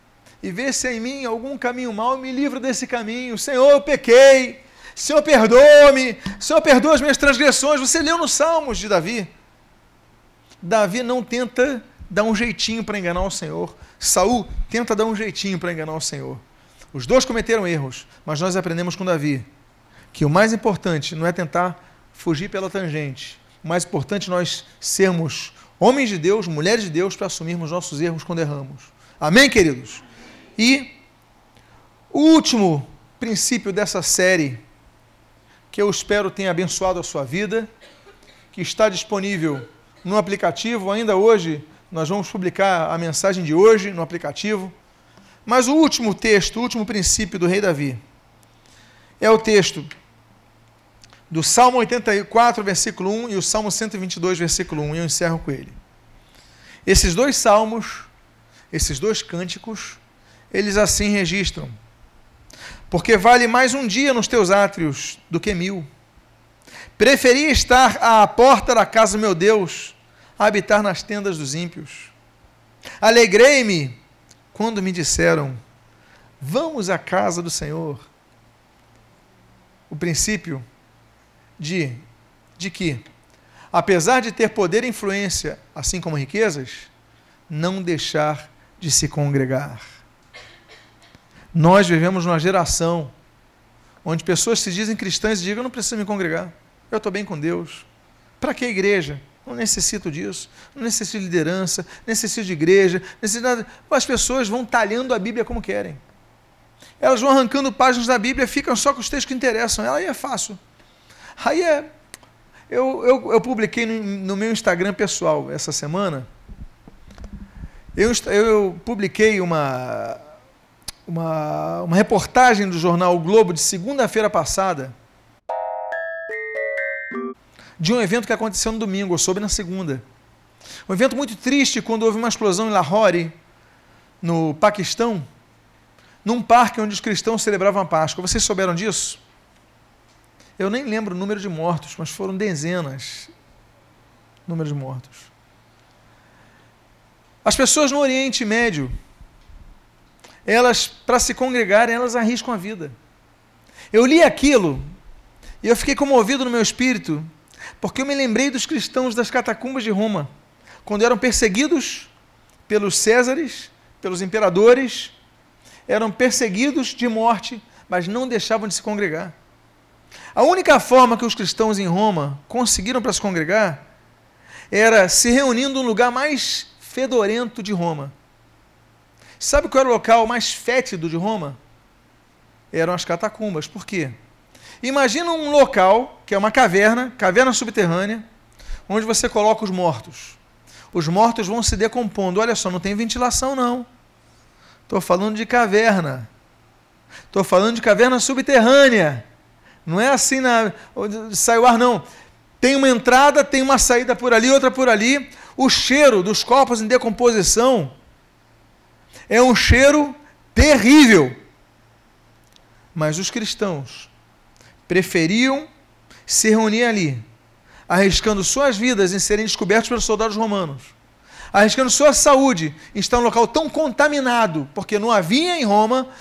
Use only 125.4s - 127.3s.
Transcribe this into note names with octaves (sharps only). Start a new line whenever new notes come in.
C5 D#5 E5 F#5 G#5 A#5
E5 G#6 A6
A4 A#6 C7
C#5 D#5 B6
G6 A6 A#6 C7
A#3 B3 G4 D6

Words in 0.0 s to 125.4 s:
e vê se em mim algum caminho mau, me livra desse caminho. Senhor, eu pequei. Senhor, perdoa-me. Senhor, perdoa as minhas transgressões. Você leu nos Salmos de Davi. Davi não tenta dar um jeitinho para enganar o Senhor. Saul tenta dar um jeitinho para enganar o Senhor. Os dois cometeram erros, mas nós aprendemos com Davi que o mais importante não é tentar fugir pela tangente. O mais importante é nós sermos homens de Deus, mulheres de Deus, para assumirmos nossos erros quando erramos. Amém, queridos? E o último princípio dessa série, que eu espero tenha abençoado a sua vida, que está disponível no aplicativo. Ainda hoje, nós vamos publicar a mensagem de hoje no aplicativo. Mas o último texto, o último princípio do rei Davi, é o texto do Salmo 84, versículo 1 e o Salmo 122, versículo 1, e eu encerro com ele. Esses dois salmos, esses dois cânticos, eles assim registram: Porque vale mais um dia nos teus átrios do que mil. Preferi estar à porta da casa do meu Deus, a habitar nas tendas dos ímpios. Alegrei-me quando me disseram: Vamos à casa do Senhor. O princípio de, de que, apesar de ter poder e influência, assim como riquezas, não deixar de se congregar. Nós vivemos numa geração onde pessoas se dizem cristãs e dizem: Eu não preciso me congregar, eu estou bem com Deus. Para que igreja? Não necessito disso, não necessito de liderança, necessito de igreja, necessito nada. As pessoas vão talhando a Bíblia como querem. Elas vão arrancando páginas da Bíblia, ficam só com os textos que interessam. Aí é fácil. Aí é. Eu, eu, eu publiquei no, no, meu Instagram pessoal essa semana. Eu, eu publiquei uma, uma, uma reportagem do jornal o Globo de segunda-feira passada